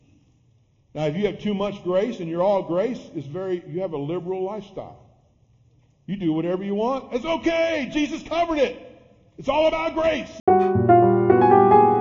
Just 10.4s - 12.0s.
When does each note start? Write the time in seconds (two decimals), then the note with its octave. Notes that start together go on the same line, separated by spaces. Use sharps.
10.48 G3 F#4 F#5
10.75 A#2
10.89 F4 F5
11.02 G3
11.30 B3 F#4 F#5
11.41 G#5
11.50 G4 G5
11.57 G3
11.71 G#4 G#5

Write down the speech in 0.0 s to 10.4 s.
Now, if you have too much grace and you're all grace, it's very, you have a liberal lifestyle. You do whatever you want. It's okay. Jesus covered it. It's all about grace.